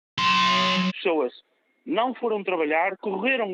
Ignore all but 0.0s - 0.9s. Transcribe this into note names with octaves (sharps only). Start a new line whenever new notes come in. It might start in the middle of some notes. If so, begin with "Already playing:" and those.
F#3 C6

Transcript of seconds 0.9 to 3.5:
pessoas não foram trabalhar, correram